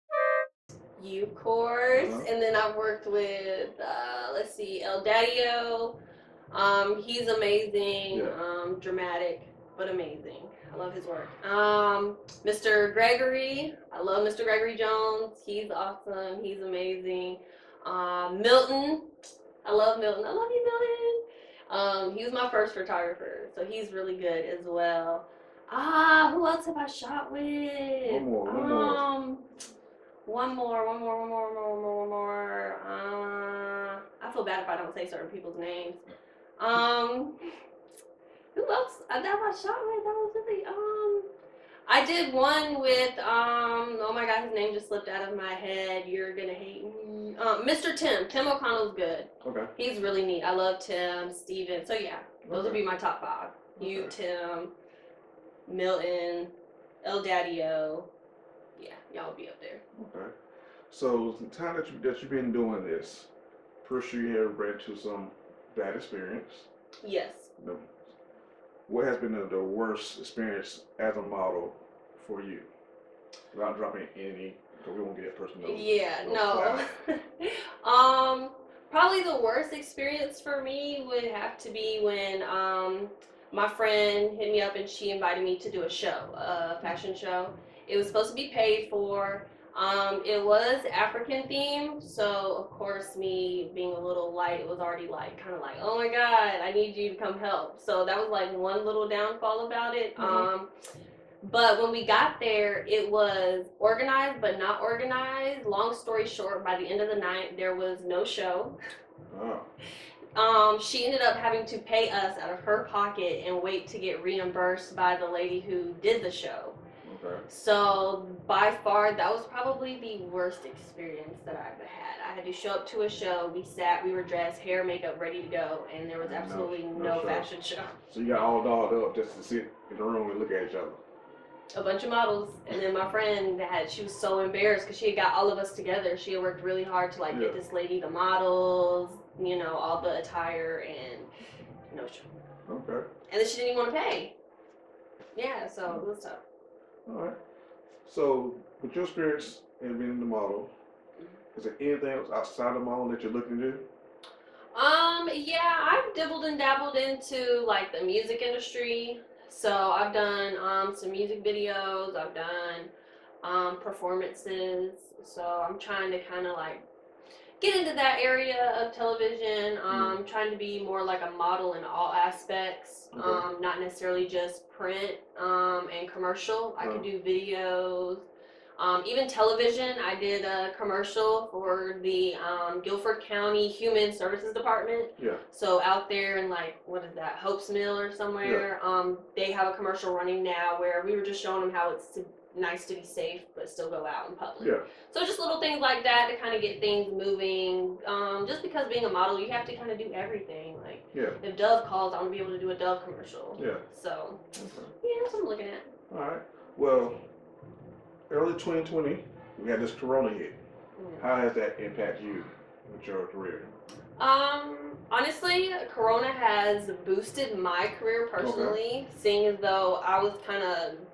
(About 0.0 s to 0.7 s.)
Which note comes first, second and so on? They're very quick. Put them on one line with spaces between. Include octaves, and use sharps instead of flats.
D#5 D5 C5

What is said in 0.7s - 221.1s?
you, of course, Uh-huh. and then I've worked with. Uh, let's see, El Daddio. Um, he's amazing. Yeah. Um, dramatic, but amazing. I love his work. Um, Mr. Gregory. I love Mr. Gregory Jones. He's awesome. He's amazing. Um, Milton. I love Milton. I love you, Milton. Um, he was my first photographer, so he's really good as well. Ah, who else have I shot with? One more, one more. um, one more, one more, one more, one more, one more, one more. Uh, I feel bad if I don't say certain people's names. Um, who else? I that I shot with. That was really um. I did one with um. Oh my god, his name just slipped out of my head. You're gonna hate me. Um, Mr. Tim. Tim O'Connell's good. Okay. He's really neat. I love Tim, Steven. So yeah, those would be my top five. You, Tim, Milton, El Daddio. Yeah, y'all would be up there. Okay. So the time that you that you've been doing this, pretty sure you have ran into some bad experience. Yes. No. What has been the, the worst experience as a model for you? Without dropping any, because we won't get that personal. Yeah, no no. um, probably the worst experience for me would have to be when um my friend hit me up and she invited me to do a show, a fashion show. It was supposed to be paid for. Um, it was African themed, so of course, me being a little light, it was already like kind of like, oh my god, I need you to come help. So that was like one little downfall about it. Mhm. Um, but when we got there, it was organized but not organized. Long story short, by the end of the night, there was no show. Oh, Um, she ended up having to pay us out of her pocket and wait to get reimbursed by the lady who did the show. Okay. So by far, that was probably the worst experience that I've ever had. I had to show up to a show. We sat, we were dressed, hair, makeup, ready to go, and there was No- absolutely no no, show. fashion show. So you got all dolled up just to sit in the room and look at each other. a bunch of models and then my friend had she was so embarrassed because she had got all of us together she had worked really hard to like Yeah. get this lady the models you know all the attire and no show Okay. and then she didn't even want to pay yeah so it was tough All right. So, with your experience in being the model, Is there anything else outside of modeling that you're looking to do? Um, yeah, I've dabbled and dabbled into like the music industry. So I've done um, some music videos. I've done um, performances. So I'm trying to kind of like get into that area of television. Um, trying to be more like a model in all aspects. Okay. Um, not necessarily just print um, and commercial. I Uh. could do videos. Um, even television, I did a commercial for the um, Guilford County Human Services Department. Yeah. So out there in like what is that, Hope Mills or somewhere, um, they have a commercial running now where we were just showing them how it's to, nice to be safe but still go out in public. Yeah. So just little things like that to kind of get things moving. Um, just because being a model, you have to kind of do everything. Like Yeah. if Dove calls, I want to be able to do a Dove commercial. Yeah. So Okay. yeah, that's what I'm looking at. All right. Well, early 2020, we had this Corona hit. Mm. How has that impacted you with your career? Um, honestly, Corona has boosted my career personally, seeing as though I was kind of